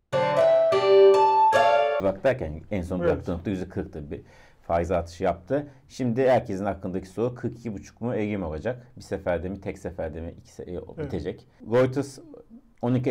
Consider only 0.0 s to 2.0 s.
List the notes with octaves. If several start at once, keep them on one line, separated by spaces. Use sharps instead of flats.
D3 F#3 C4 D4
E5 F#5 G5
G3 D4 G4
A5
A4 C#5 D5 F5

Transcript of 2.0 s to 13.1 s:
bıraktı derken en son bıraktığı evet. nokta %40'da bir faiz artışı yaptı. Şimdi herkesin hakkındaki soru 42,5 mu 50 mi olacak? Bir seferde mi tek seferde mi iki se- evet. bitecek? Reuters 12